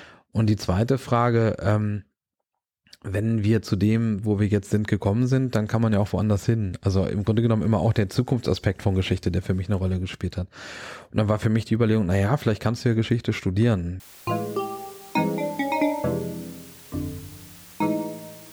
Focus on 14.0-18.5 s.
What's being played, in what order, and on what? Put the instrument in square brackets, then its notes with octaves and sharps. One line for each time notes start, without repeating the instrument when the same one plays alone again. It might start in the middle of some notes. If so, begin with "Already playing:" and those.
[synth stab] A2 E3 G#3 F4
G4
G2 E3 G#3 C4 D#4
D4
C#4
D#4
D4
F2 C3 E3 G#3
G1 F2 D3
A2 E3 G#3 D#4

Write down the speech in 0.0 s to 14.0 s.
Und die zweite Frage, ähm, wenn wir zu dem, wo wir jetzt sind, gekommen sind, dann kann man ja auch woanders hin. Also im Grunde genommen immer auch der Zukunftsaspekt von Geschichte, der für mich eine Rolle gespielt hat. Und dann war für mich die Überlegung, na ja, vielleicht kannst du ja Geschichte studieren.